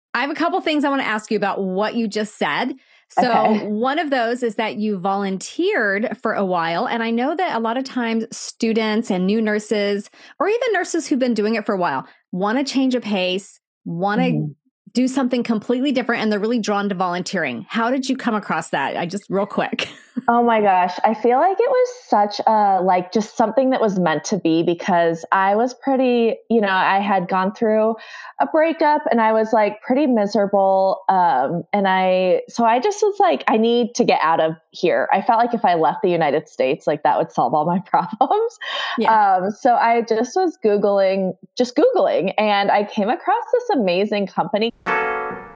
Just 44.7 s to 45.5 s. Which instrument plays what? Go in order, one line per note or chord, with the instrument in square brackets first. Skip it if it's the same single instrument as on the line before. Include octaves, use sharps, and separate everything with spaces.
[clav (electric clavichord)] F#3 A#3 C#4 A4 B4